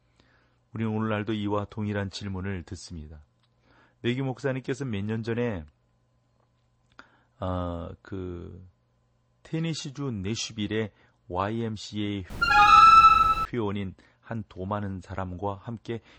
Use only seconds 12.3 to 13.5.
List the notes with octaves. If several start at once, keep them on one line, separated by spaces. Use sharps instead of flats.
F6
G#5
D#6
E6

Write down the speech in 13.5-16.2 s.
회원인 한 도마는 사람과 함께